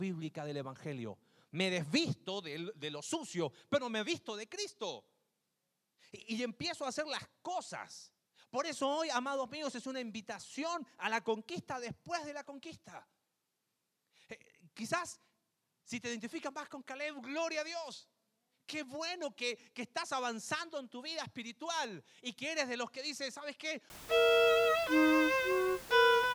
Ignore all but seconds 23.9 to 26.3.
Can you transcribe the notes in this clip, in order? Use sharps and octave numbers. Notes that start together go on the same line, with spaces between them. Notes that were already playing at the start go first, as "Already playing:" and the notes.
A#4 E5
D#4 C5
F#4
A#4 B4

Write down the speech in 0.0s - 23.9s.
bíblica del Evangelio? Me desvisto de, de lo sucio, pero me visto de Cristo. Y, empiezo a hacer las cosas. Por eso hoy, amados míos, es una invitación a la conquista después de la conquista. Eh, quizás si te identificas más con Caleb, gloria a Dios. Qué bueno que, que, estás avanzando en tu vida espiritual y que eres de los que dice, ¿sabes qué?